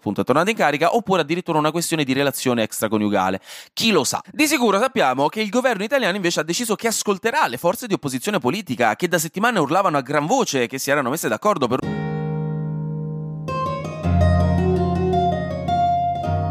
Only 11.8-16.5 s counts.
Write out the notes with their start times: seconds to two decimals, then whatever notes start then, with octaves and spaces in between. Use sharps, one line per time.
11.82 D#2 D#3 G#3 C#4 A#4
13.48 C5
13.66 C#5
13.84 D#5
14.03 F2 C#3 F3 C4
14.21 D#5
14.40 A#4
14.58 F#4
14.76 F4
14.95 F#4
15.13 F5
15.32 D#5
15.50 C#5
15.68 F5
16.15 F5
16.23 F#2 D#3 A#3 D#5